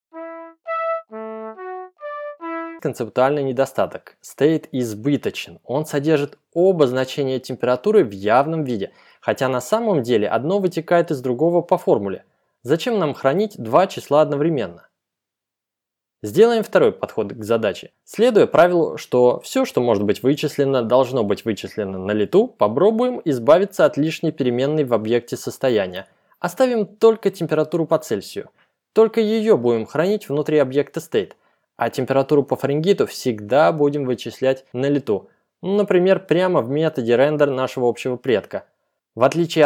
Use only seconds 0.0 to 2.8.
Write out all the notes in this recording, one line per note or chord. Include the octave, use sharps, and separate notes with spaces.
E4
E5
A3
F#4
D5
E4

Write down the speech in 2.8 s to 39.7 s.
концептуальный недостаток. State избыточен. Он содержит оба значения температуры в явном виде, хотя на самом деле одно вытекает из другого по формуле. Зачем нам хранить два числа одновременно? Сделаем второй подход к задаче. Следуя правилу, что все, что может быть вычислено, должно быть вычислено на лету, попробуем избавиться от лишней переменной в объекте состояния. Оставим только температуру по Цельсию. Только ее будем хранить внутри объекта state, а температуру по Фаренгейту всегда будем вычислять на лету. Например, прямо в методе render нашего общего предка. В отличие